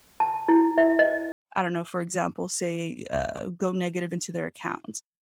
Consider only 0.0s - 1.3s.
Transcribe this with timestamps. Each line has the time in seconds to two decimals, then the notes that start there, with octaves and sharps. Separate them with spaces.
0.20 A5
0.48 E4
0.78 E5
0.99 D#5